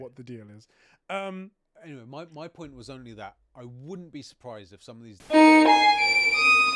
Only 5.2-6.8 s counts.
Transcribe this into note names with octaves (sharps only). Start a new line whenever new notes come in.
D#4 C#7
G#5 C7
D7
D#6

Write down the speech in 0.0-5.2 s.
what the deal is. Um, anyway, my, my point was only that I wouldn't be surprised if some of these